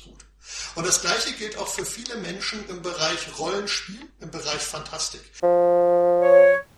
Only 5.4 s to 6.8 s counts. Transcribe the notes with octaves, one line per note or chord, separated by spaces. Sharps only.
F3
C#5